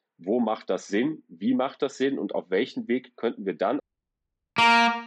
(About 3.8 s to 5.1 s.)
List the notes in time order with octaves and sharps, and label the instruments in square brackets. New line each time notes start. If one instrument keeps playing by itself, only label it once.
[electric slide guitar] A#3